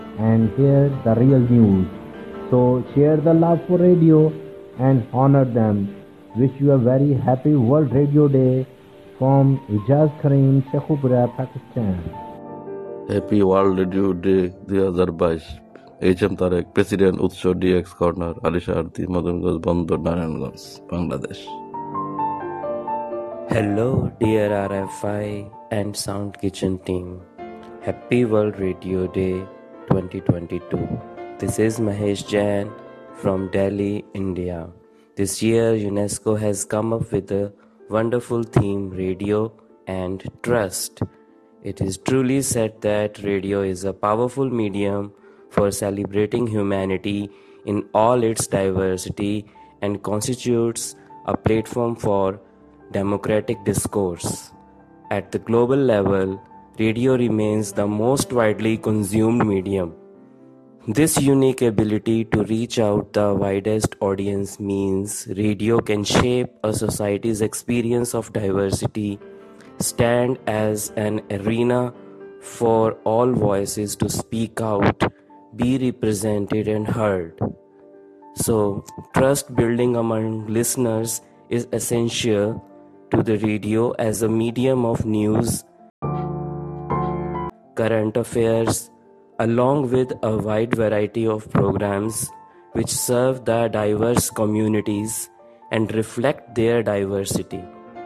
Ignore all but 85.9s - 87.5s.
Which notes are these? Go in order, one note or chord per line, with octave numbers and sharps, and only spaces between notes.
D2 D3 F3 D6
D2 D3 F3 C6
B5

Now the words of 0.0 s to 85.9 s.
and hear the real news. So share the love for radio and honor them. Wish you a very happy World Radio Day from Ijaz Kareem, Shekhupura, Pakistan. Happy world radio day দুই হাজার বাইশ H M Tarique president Utsho DX corner আলিশাহার্দি Madanganj Bandar Narayanganj Bangladesh Hello, dear RFI and Sound Kitchen team. Happy World Radio Day 2022. This is Mahesh Jain from Delhi, India. This year, UNESCO has come up with a wonderful theme radio and trust. it is truly said that radio is a powerful medium for celebrating humanity in all its diversity and constitutes a platform for democratic discourse. At the global level, radio remains the most widely consumed medium. This unique ability to reach out the widest audience means radio can shape a society's experience of diversity, stand as an arena for all voices to speak out, be represented and heard. So, trust building among listeners is essential to the radio as a medium of news,